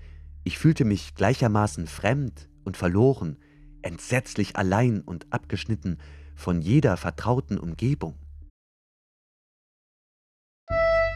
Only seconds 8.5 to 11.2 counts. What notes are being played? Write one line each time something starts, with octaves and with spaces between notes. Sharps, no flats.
G1 E5